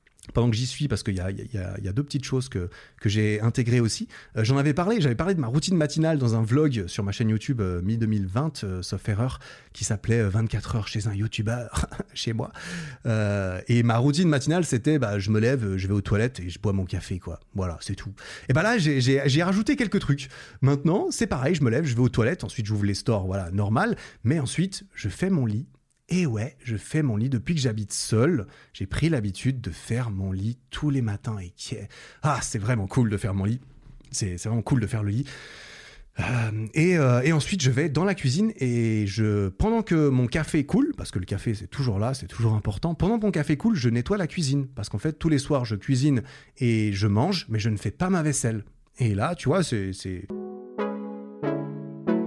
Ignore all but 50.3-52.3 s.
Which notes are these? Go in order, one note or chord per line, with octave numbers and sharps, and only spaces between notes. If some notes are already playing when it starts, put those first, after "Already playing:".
Already playing: G#3 B3 F#4
G#3 C#4 G#4 B4
D3 G#3 C#4 E4
F#3 A3 E4 B4